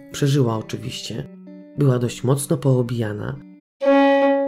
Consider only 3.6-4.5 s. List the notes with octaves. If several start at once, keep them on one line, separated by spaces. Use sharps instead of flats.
C#4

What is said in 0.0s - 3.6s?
Przeżyła oczywiście. Była dość mocno poobijana,